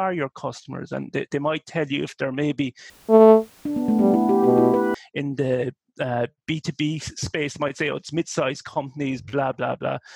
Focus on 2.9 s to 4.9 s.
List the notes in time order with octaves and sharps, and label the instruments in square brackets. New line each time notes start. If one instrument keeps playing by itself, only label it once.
[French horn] A3
[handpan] D4
B3
A3
[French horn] G3 [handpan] B3
[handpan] E4
G4
[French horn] B2 [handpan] G4
[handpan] E4
B4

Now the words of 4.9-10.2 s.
in the uh, B2B space might say, oh, it's mid-sized companies, blah, blah, blah.